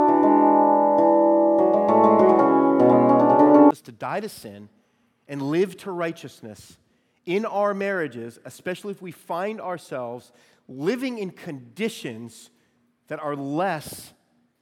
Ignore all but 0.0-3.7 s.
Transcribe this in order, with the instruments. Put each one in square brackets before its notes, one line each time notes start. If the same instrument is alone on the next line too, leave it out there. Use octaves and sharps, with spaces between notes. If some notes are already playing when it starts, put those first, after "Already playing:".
Already playing: [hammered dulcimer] D4 E4 F#4
E3
G#3
E3
F#3
G#3
A2 A3
G#3 G#4
F#3 F#4
E3 E4
C#3 C#4
B2 B3
G#3
C#4
D4
C#3 C#4
D3 D4
C#3 C#4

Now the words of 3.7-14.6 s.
us to die to sin and live to righteousness in our marriages, especially if we find ourselves living in conditions that are less